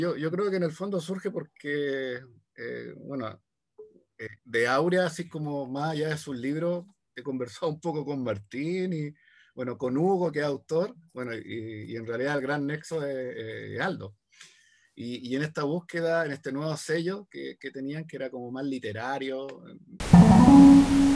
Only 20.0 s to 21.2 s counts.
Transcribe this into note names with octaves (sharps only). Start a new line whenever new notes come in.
F3
A3
F#3
B3
C#4